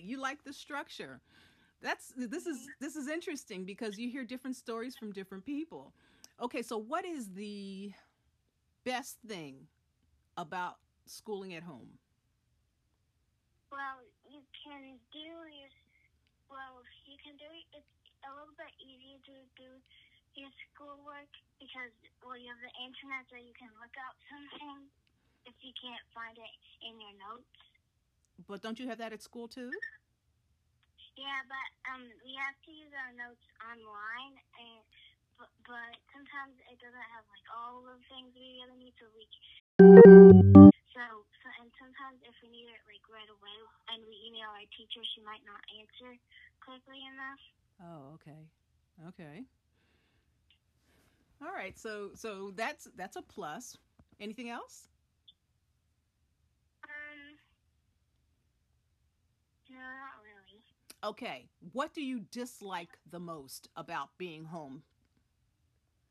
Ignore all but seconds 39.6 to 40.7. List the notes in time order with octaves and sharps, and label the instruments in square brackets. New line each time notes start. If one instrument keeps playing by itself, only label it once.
[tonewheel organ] F#3 G4
A#4
F#3 G4
G2
G3 D4